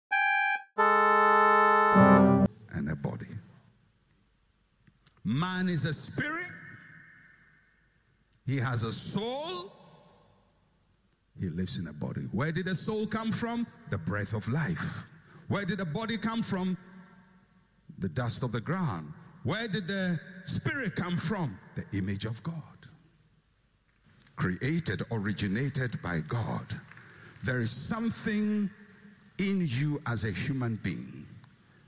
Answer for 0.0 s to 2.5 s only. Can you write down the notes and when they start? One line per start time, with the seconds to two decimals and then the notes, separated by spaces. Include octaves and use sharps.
0.12 G5 G#5
0.78 G#3 A4
1.94 F#2 C3 G3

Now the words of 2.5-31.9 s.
and a body. Man is a spirit, he has a soul, he lives in a body. Where did the soul come from? The breath of life. Where did the body come from? The dust of the ground. Where did the spirit come from? The image of God. Created, originated by God. There is something in you as a human being